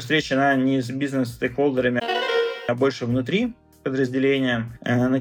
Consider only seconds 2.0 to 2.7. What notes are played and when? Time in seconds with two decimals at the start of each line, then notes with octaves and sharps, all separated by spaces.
2.01 A#3
2.08 F#4
2.15 B4
2.21 C5
2.28 A#4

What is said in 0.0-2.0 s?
встреч, она не с бизнес-стейкхолдерами,